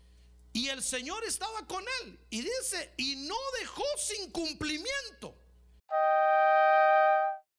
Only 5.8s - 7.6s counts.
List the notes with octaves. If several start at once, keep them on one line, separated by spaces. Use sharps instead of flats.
D#5 G5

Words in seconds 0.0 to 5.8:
y el Señor estaba con él. Y dice, y no dejó sin cumplimiento